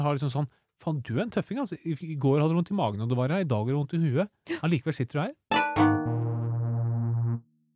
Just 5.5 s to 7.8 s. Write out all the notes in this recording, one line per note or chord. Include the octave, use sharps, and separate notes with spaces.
B4 D5 A5
G#2 D#3 A#3 B3
A#2